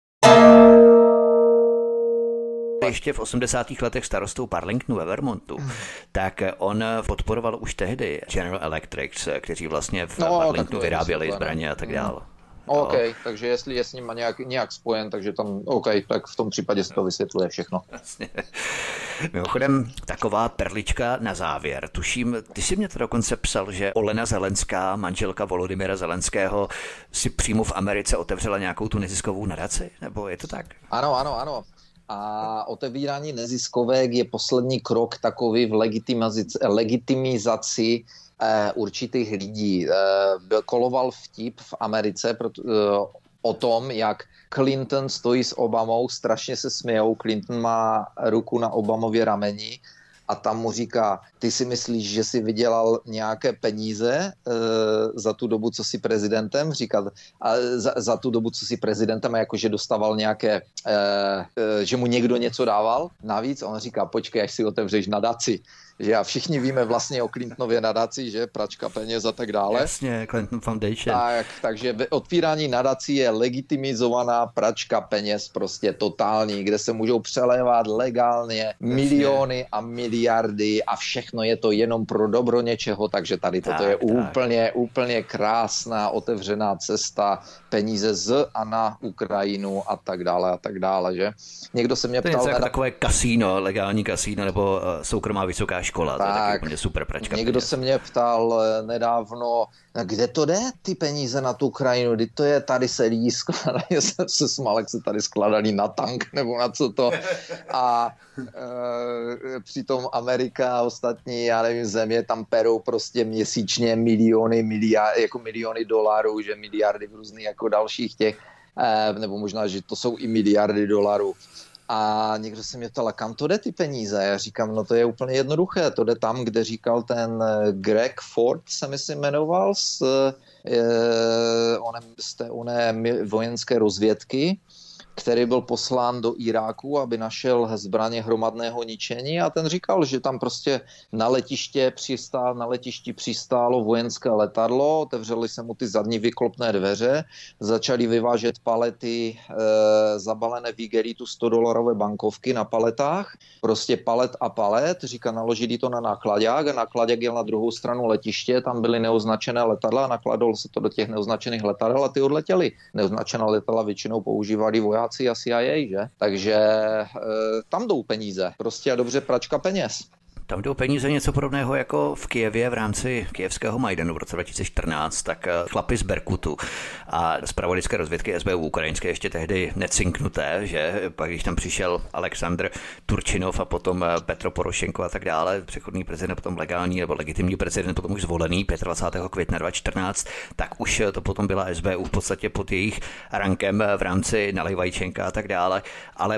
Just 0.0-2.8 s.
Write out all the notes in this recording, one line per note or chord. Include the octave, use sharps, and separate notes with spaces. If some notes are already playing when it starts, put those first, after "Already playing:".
A#3 D#5 E5 A5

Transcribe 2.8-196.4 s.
ještě v 80. letech starostou Parlingtonu ve Vermontu, hmm. tak on podporoval už tehdy General Electric, kteří vlastně v no, Parlingtonu vyráběli zbraně a tak dále. Hmm. OK, no. takže jestli je s ním nějak, nějak spojen, takže tam OK, tak v tom případě se to vysvětluje všechno. Jasně. Mimochodem, taková perlička na závěr. Tuším, ty jsi mě to dokonce psal, že Olena Zelenská, manželka Volodymyra Zelenského, si přímo v Americe otevřela nějakou tu neziskovou nadaci? Nebo je to tak? Ano, ano, ano. A otevírání neziskovek je poslední krok takový v legitimizaci, legitimizaci určitých lidí. Eh, koloval vtip v Americe eh, o tom, jak Clinton stojí s Obamou, strašně se smějou, Clinton má ruku na Obamově rameni a tam mu říká, ty si myslíš, že jsi vydělal nějaké peníze e, za tu dobu, co jsi prezidentem, říkat, a za, za tu dobu, co jsi prezidentem, jako že dostával nějaké, e, e, že mu někdo něco dával? Navíc, on říká, počkej, až si otevřeš nadaci že a všichni víme vlastně o Clintonově nadaci, že pračka peněz a tak dále. Jasně, Clinton Foundation. Tak, takže otvírání nadací je legitimizovaná pračka peněz prostě totální, kde se můžou přelévat legálně Jasně. miliony a miliardy a všechno je to jenom pro dobro něčeho, takže tady tak, toto je tak. úplně, úplně krásná otevřená cesta peníze z a na Ukrajinu a tak dále a tak dále, že? Někdo se mě to ptal... To je jako takové kasíno, legální kasíno nebo uh, soukromá vysoká škola, tak, to je taky úplně super pračka. Někdo peněz. se mě ptal eh, nedávno, kde to jde, ty peníze na tu Ukrajinu, kdy to je, tady se lidi skládají, jsem se smál, jak se tady skládají na tank, nebo na co to. A e, přitom Amerika a ostatní, já nevím, země tam perou prostě měsíčně miliony, miliard, jako miliony dolarů, že miliardy v různých jako dalších těch, e, nebo možná, že to jsou i miliardy dolarů. A někdo se mě ptal, kam to jde ty peníze? Já říkám, no to je úplně jednoduché, to jde tam, kde říkal ten eh, Greg Ford, se mi si jmenoval, je, eh, onem, z té oné vojenské rozvědky, který byl poslán do Iráku, aby našel zbraně hromadného ničení a ten říkal, že tam prostě na letiště přistál, na letišti přistálo vojenské letadlo, otevřeli se mu ty zadní vyklopné dveře, začali vyvážet palety e, zabalené v Igeritu 100 dolarové bankovky na paletách, prostě palet a palet, říká, naložili to na nákladák a nákladák jel na druhou stranu letiště, tam byly neoznačené letadla a nakladalo se to do těch neoznačených letadel a ty odletěly. Neoznačená letadla většinou používali vojáci vojáci a CIA, že? Takže e, tam jdou peníze. Prostě a dobře pračka peněz. Tam jdou peníze něco podobného jako v Kijevě v rámci kijevského Majdanu v roce 2014, tak eh, chlapi z Berkutu a z pravodajské rozvědky SBU ukrajinské ještě tehdy necinknuté, že pak když tam přišel Aleksandr Turčinov a potom eh, Petro Porošenko a tak dále, přechodný prezident, potom legální nebo legitimní prezident, potom už zvolený 25. května 2014, tak už to potom byla SBU v podstatě pod jejich rankem v rámci Nalejvajčenka a tak dále, ale